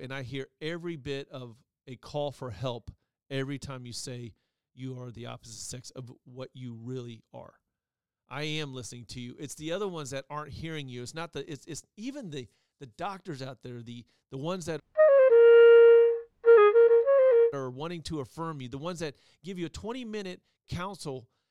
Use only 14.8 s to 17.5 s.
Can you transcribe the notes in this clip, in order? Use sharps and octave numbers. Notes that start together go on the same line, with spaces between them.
D#5
C#5
C5
A#4
A#4
G#4
A#4
A#4
C#5
C5
A#4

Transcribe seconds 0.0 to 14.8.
and I hear every bit of a call for help every time you say you are the opposite sex of what you really are. I am listening to you. It's the other ones that aren't hearing you. It's not the it's it's even the the doctors out there, the the ones that